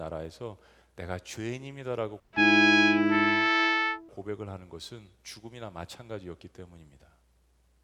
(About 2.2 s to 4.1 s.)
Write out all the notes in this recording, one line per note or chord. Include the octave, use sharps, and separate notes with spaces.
G#2 E4 G#5
A4